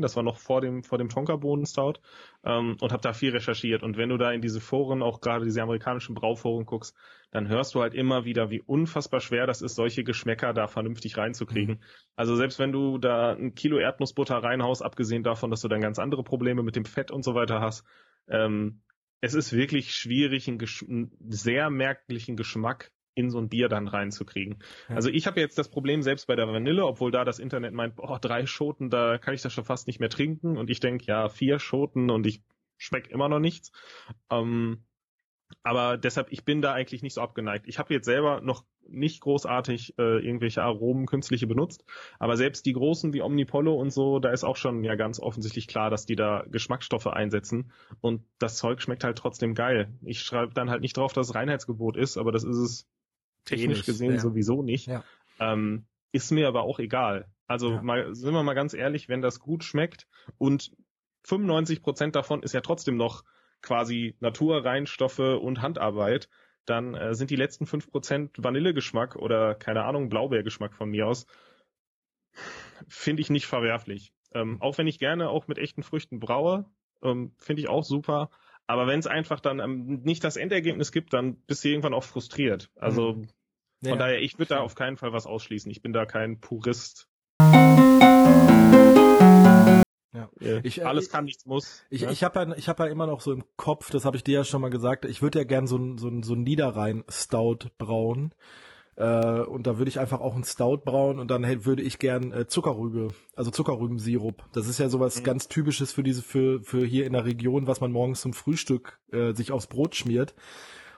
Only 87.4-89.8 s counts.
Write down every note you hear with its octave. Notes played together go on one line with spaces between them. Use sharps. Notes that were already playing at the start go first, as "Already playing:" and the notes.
Already playing: D#3
C4 F#5
C4
C4 F#5
E2
A2
C4 C5
D#4 G#4
F#3
A2
F#3